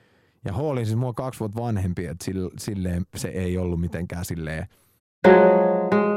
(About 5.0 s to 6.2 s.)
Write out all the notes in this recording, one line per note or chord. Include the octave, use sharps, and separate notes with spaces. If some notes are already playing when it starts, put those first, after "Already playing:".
F3 F#3 G#3 G#4
G#3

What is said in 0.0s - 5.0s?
ja Hall siis mua kaksi vuotta vanhempi, että silleen se ei ollut mitenkään silleen